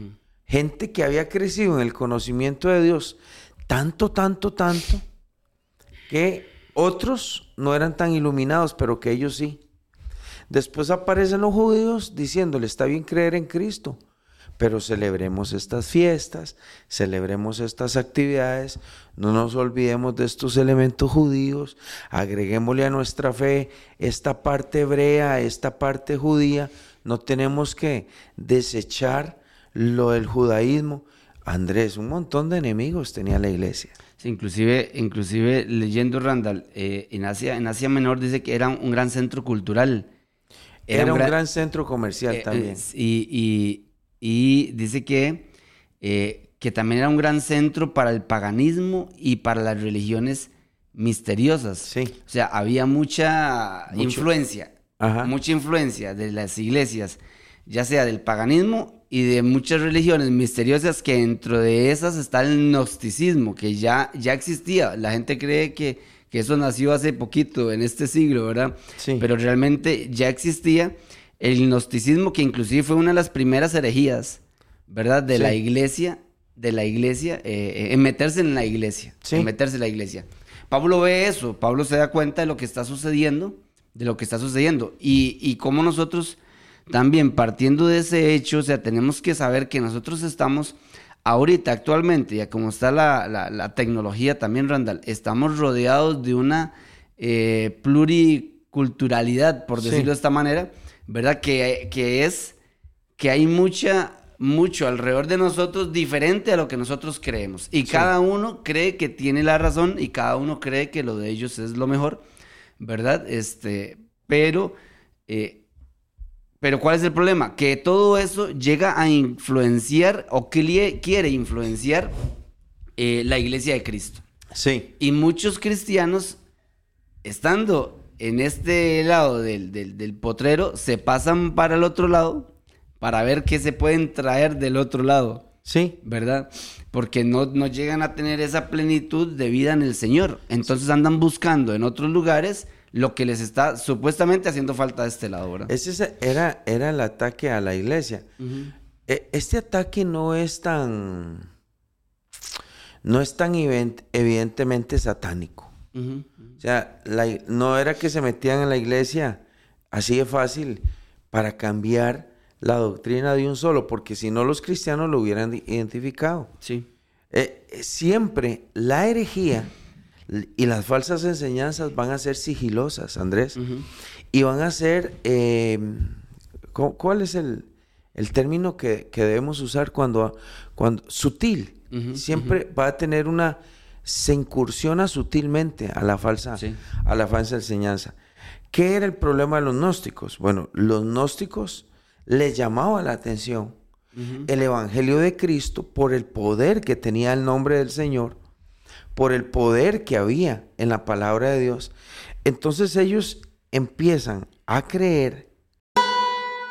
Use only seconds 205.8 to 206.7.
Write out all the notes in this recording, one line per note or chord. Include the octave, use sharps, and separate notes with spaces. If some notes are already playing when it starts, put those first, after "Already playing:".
B4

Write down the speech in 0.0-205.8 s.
Gente que había crecido en el conocimiento de Dios tanto, tanto, tanto, que otros no eran tan iluminados, pero que ellos sí. Después aparecen los judíos diciéndole, está bien creer en Cristo, pero celebremos estas fiestas, celebremos estas actividades, no nos olvidemos de estos elementos judíos, agreguémosle a nuestra fe esta parte hebrea, esta parte judía, no tenemos que desechar lo del judaísmo. Andrés, un montón de enemigos tenía la iglesia. Sí, inclusive, inclusive leyendo Randall, eh, en, Asia, en Asia Menor dice que era un gran centro cultural era, un, gran, centro comercial eh, también. y, y, dice que, eh, que también era un gran centro para el paganismo y para las religiones misteriosas. Sí. O sea, había mucha influencia, mucha influencia de las iglesias, ya sea del paganismo y de muchas religiones misteriosas que dentro de esas está el gnosticismo, que ya, ya existía. La gente cree que que eso nació hace poquito, en este siglo, ¿verdad? Sí. Pero realmente ya existía el gnosticismo, que inclusive fue una de las primeras herejías, ¿verdad? De la iglesia, de la iglesia, eh, eh, en meterse en la iglesia, sí. en meterse en la iglesia. Pablo ve eso, Pablo se da cuenta de lo que está sucediendo, de lo que está sucediendo, y, y cómo nosotros también partiendo de ese hecho, o sea, tenemos que saber que nosotros estamos ahorita, actualmente, ya como está la, tecnología también, Randall, estamos rodeados de una eh, pluriculturalidad, por decirlo de esta manera, ¿verdad? Que, que es que hay mucha mucho alrededor de nosotros diferente a lo que nosotros creemos. Y cada uno cree que tiene la razón y cada uno cree que lo de ellos es lo mejor, ¿verdad? Este, pero eh, pero ¿cuál es el problema? Que todo eso llega a influenciar o quiere influenciar eh, la iglesia de Cristo. Sí. Y muchos cristianos, estando en este lado del, potrero, se pasan para el otro lado para ver qué se pueden traer del otro lado. Sí. ¿Verdad? Porque no, no llegan a tener esa plenitud de vida en el Señor. Entonces andan buscando en otros lugares lo que les está supuestamente haciendo falta de este lado, ¿verdad? Ese era, era el ataque a la iglesia. E, este ataque no es tan. No es tan evidentemente satánico. O sea, no era que se metían en la iglesia así de fácil para cambiar la doctrina de un solo, porque si no los cristianos lo hubieran identificado. Sí. Eh, siempre la herejía y las falsas enseñanzas van a ser sigilosas, Andrés. Y van a ser, em, ¿cuál es el, término que, debemos usar cuando, cuando sutil? Siempre va a tener una, se incursiona sutilmente a la falsa, a la falsa enseñanza. ¿Qué era el problema de los gnósticos? Bueno, los gnósticos les llamaba la atención el Evangelio de Cristo por el poder que tenía el nombre del Señor por el poder que había en la palabra de Dios, entonces ellos empiezan a creer